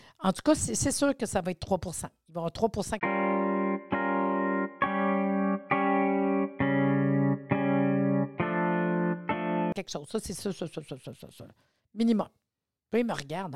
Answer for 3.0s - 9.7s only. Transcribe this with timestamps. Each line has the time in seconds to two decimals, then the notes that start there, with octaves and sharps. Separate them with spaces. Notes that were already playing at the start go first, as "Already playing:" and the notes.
3.03 G3 C#4 F4 A#4
3.92 G3 C#4 F4 A#4
4.82 G3 C#4 G4 C#5
5.71 G3 C#4 G4 C#5
6.60 C#3 G3 C#4
7.51 C#3 G3 C#4
8.40 F3 A3 D4 A4
9.29 F3 A3 D4 A4